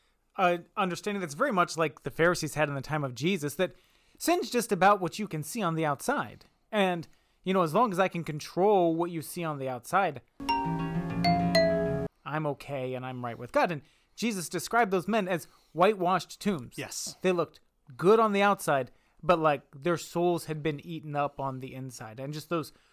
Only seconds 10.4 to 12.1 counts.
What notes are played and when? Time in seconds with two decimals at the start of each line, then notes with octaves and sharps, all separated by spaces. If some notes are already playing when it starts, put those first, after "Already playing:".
Already playing: A#3 C#4
10.49 G4 A#5
10.65 E3
10.79 C#4
10.94 F3
11.10 A#2
11.24 E2 F5
11.39 E2
11.55 G#4 E5
11.70 E4
11.85 C#3